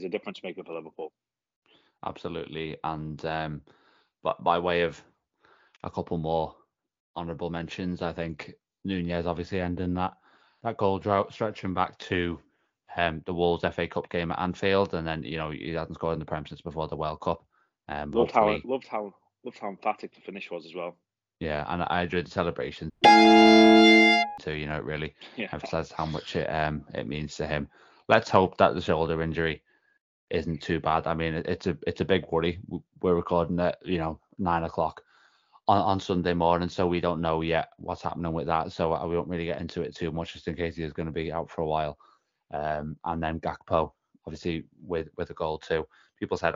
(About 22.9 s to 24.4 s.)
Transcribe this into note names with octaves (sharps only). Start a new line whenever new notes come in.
A3 E4 F5 G#5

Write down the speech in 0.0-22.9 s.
a difference maker for Liverpool. Absolutely, and um, but by way of a couple more honourable mentions, I think Nunez obviously ending that that goal drought, stretching back to um, the Wolves FA Cup game at Anfield, and then you know he hasn't scored in the Prem since before the World Cup. Um, loved how loved how loved how emphatic the finish was as well. Yeah, and I enjoyed the celebration